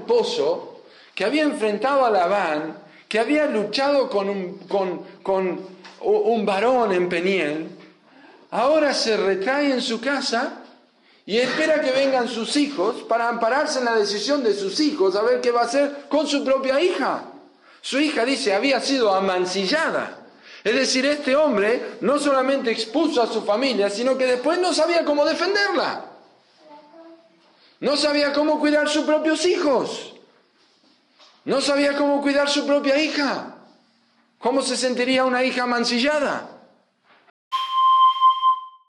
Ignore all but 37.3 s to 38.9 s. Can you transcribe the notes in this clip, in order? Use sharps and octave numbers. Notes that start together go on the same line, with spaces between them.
C6